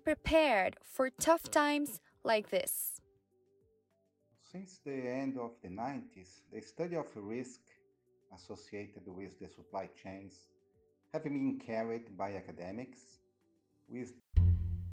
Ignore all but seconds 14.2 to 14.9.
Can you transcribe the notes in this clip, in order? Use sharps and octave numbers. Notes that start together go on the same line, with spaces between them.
F2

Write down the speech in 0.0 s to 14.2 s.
prepared for tough times like this? Since the end of the 90s, the study of risk associated with the supply chains have been carried by academics with